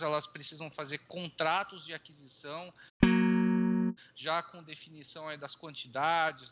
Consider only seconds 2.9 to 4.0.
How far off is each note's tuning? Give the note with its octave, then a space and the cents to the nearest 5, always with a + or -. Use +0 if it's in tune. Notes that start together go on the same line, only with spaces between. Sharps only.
F#3 +0 A#3 +0